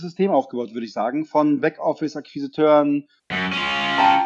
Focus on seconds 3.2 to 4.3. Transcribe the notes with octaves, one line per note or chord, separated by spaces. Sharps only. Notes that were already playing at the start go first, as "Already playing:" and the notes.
F#2
C#4 F4
G5 A5 A#5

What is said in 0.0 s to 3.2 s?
System aufgebaut, würde ich sagen, von Backoffice-Akquisiteuren,